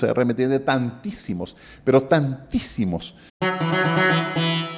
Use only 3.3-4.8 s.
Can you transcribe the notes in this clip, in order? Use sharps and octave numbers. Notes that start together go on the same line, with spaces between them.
F#3
E3
F#3
E3
F#3
E3
E3